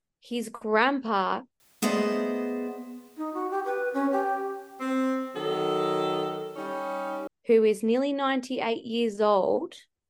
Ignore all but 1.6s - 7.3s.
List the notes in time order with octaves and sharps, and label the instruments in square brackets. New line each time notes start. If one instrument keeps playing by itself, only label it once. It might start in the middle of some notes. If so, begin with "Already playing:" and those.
[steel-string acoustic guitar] A3 B3 G#4 C5 D5 D#5
[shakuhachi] D#4
F#4
G4
B4
C#4
G4
[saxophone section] C4
D#3 F#3 A4
G3 C#4 D#4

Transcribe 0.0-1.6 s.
his grandpa,